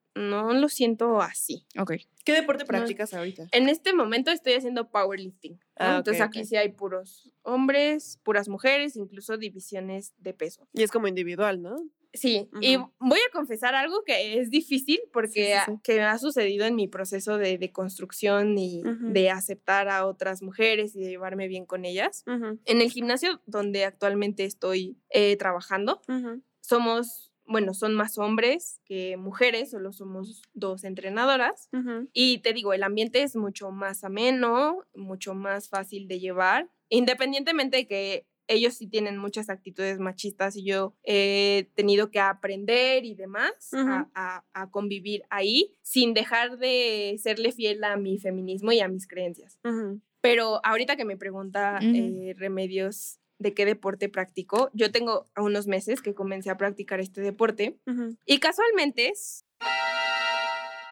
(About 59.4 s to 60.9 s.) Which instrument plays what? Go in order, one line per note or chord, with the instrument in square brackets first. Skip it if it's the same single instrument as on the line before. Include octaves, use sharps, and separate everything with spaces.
[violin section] E5 G5 A#5 F6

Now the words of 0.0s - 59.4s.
No lo siento así. Ok. ¿Qué deporte practicas ahorita? En este momento estoy haciendo powerlifting. ¿no? Ah, Entonces aquí sí hay puros hombres, puras mujeres, incluso divisiones de peso. Y es como individual, ¿no? Sí, y voy a confesar algo que es difícil porque Sí, sí, sí. que ha sucedido en mi proceso de, de construcción y de aceptar a otras mujeres y de llevarme bien con ellas. En el gimnasio donde actualmente estoy eh, trabajando, somos, bueno, son más hombres que mujeres, solo somos dos entrenadoras. Y te digo, el ambiente es mucho más ameno, mucho más fácil de llevar, independientemente de que ellos sí tienen muchas actitudes machistas y yo he tenido que aprender y demás a- Ujú. a, a convivir ahí sin dejar de serle fiel a mi feminismo y a mis creencias. Pero ahorita que me pregunta eh, Remedios de qué deporte practico, yo tengo unos meses que comencé a practicar este deporte y casualmente,